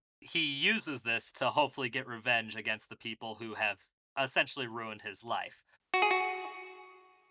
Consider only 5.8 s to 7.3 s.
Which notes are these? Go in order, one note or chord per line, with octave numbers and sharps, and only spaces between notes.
F#4
G#4
F#4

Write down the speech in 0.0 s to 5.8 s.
he uses this to hopefully get revenge against the people who have essentially ruined his life.